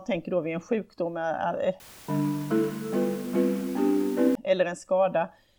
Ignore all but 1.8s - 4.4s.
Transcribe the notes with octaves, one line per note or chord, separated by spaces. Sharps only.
D3 G3 D4
A3 E4 A4
G3 B3 F4 B4
G3 C4 F4 B4
B3 D4 G4
C4 E4 B4 D5